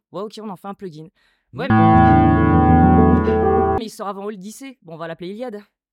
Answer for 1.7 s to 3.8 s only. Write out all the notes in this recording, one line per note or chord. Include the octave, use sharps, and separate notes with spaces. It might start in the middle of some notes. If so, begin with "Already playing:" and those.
Already playing: A2
E3
E2
D3
D3
D3
E2
E2
F#3
A3
A3
A3
G4
A3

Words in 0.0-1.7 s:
Ouais, ok, on en fait un plugin. Ouais, Mhm.